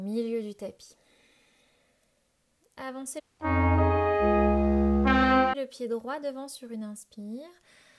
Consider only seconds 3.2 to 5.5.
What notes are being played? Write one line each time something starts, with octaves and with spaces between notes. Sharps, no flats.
F2 C#4 D#4
G#4 D#5
C#2
C4